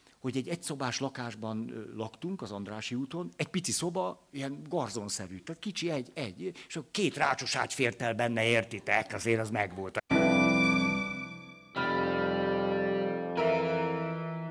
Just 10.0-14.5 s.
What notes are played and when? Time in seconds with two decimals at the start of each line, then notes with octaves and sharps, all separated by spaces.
10.11 C2 F2 D4 E4 B4 D6
11.76 F1 F2 G3 B5 F6
13.37 E3 A#4 E5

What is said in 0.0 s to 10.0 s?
hogy egy egyszobás lakásban laktunk az Andrási úton, egy pici szoba, ilyen garzonszerű, tehát kicsi egy, egy, és a két rácsos ágy fért el benne, értitek, azért az megvolt, a